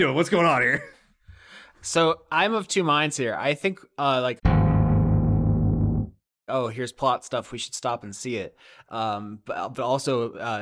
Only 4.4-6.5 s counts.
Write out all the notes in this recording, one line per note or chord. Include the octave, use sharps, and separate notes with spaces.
G1 D#2 G#2 F3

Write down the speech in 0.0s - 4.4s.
doing? What's going on here?" So I'm of two minds here. I think uh like